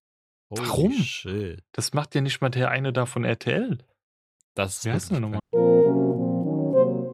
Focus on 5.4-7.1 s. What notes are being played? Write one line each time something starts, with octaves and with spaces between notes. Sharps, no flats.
A#2 F3 C4 A#4
C3 F#3 A#3 C#4
A#2 F3 C4
D#3 F#3 C#4
C3 F#3 A#3 C5